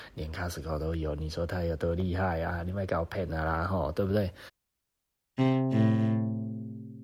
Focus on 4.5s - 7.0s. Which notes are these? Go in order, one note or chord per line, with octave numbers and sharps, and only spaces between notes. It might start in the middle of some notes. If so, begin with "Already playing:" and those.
C3
A2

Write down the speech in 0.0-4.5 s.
连 Costco 都有，你说它有多厉害啊？你卖搞骗啊，吼，对不对？